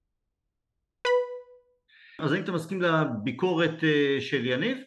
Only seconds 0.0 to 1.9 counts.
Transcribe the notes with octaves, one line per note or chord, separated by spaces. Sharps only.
B4 B5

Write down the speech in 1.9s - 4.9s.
אז האם אתה מסכים לביקורת אה, של יניב?